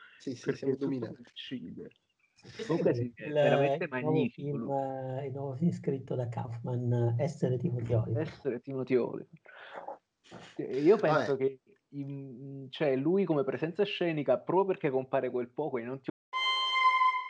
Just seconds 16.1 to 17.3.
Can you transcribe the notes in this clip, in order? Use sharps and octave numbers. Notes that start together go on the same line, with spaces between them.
C6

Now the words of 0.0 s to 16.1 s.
Sì, sì, siamo dominati. Comunque sì, è veramente il magnifico. Film, eh, il nuovo film scritto da Kaufman, Essere Timothy Olyphant. Essere Timothy Olyphant. Io penso Vabbè. che in, cioè lui come presenza scenica, proprio perché compare quel poco e non ti